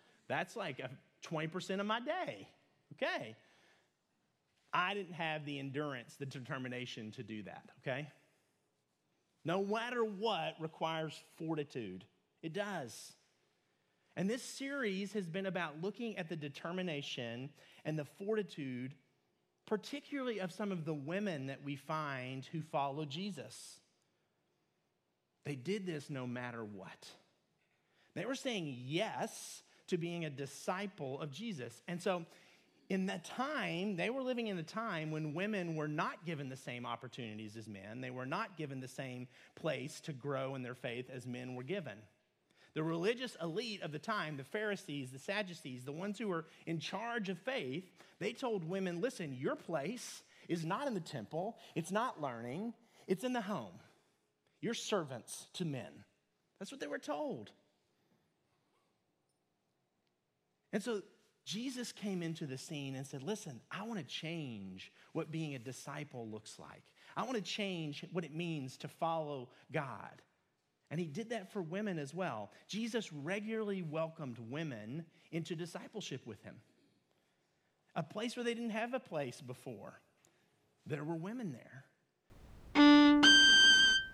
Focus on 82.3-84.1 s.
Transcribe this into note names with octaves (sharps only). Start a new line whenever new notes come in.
D4
G6